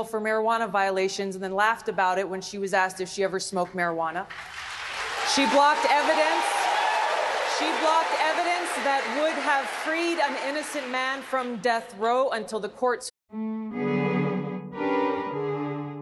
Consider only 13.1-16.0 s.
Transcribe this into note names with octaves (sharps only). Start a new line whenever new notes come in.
A3
D3 F#3 G3 B3 G#4
C#4 D4 G4 A#4 B4
D3 G#4